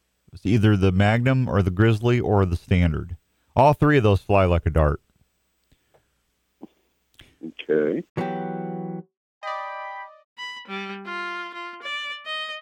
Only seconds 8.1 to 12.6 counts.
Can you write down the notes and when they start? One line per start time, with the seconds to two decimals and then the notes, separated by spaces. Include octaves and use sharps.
8.17 E3 F#3 B3 F#4 G4
9.43 D5 D#5 G5 B5
10.38 B5
10.67 G3
11.06 F4
11.54 F4
11.83 D5
12.26 D#5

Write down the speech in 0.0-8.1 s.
It's either the Magnum or the Grizzly or the Standard. All three of those fly like a dart. Okay.